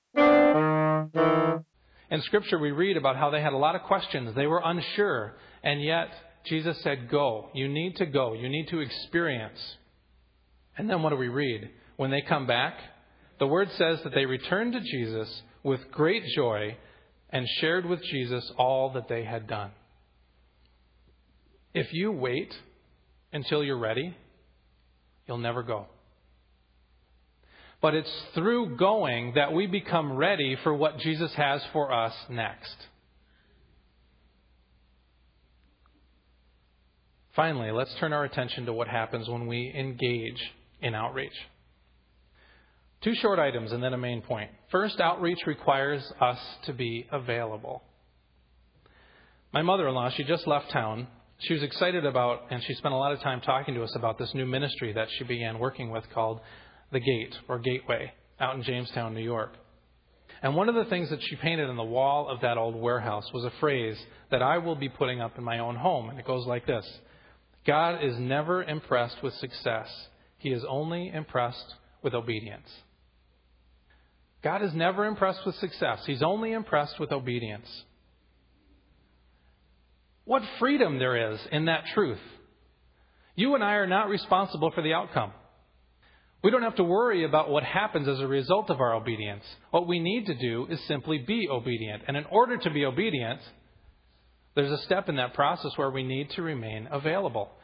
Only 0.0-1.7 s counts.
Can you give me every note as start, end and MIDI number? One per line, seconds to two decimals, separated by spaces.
0.16 0.53 59
0.16 0.53 60
0.16 0.53 62
0.53 0.99 51
1.16 1.52 51
1.16 1.52 52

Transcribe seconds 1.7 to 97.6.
In Scripture, we read about how they had a lot of questions. They were unsure. And yet, Jesus said, Go. You need to go. You need to experience. And then what do we read? When they come back, the Word says that they returned to Jesus with great joy and shared with Jesus all that they had done. If you wait until you're ready, you'll never go. But it's through going that we become ready for what Jesus has for us next. Finally, let's turn our attention to what happens when we engage in outreach. Two short items and then a main point. First, outreach requires us to be available. My mother in law, she just left town. She was excited about, and she spent a lot of time talking to us about this new ministry that she began working with called The Gate or Gateway out in Jamestown, New York. And one of the things that she painted on the wall of that old warehouse was a phrase that I will be putting up in my own home. And it goes like this God is never impressed with success, He is only impressed with obedience. God is never impressed with success, He's only impressed with obedience. What freedom there is in that truth. You and I are not responsible for the outcome. We don't have to worry about what happens as a result of our obedience. What we need to do is simply be obedient. And in order to be obedient, there's a step in that process where we need to remain available.